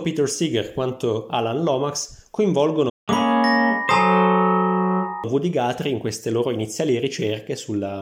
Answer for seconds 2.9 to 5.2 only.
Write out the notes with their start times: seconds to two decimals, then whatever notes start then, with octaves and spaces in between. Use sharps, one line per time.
3.09 G#3 A#3 C#4 B5 D6
3.44 A#6
3.89 F#3 A4 C5 G#5 A#5 D#6